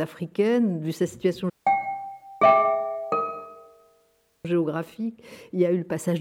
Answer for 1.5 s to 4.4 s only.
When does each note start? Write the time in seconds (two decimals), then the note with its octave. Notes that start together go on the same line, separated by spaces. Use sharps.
1.67 G5
2.41 G#4 E5 G5
3.12 A#4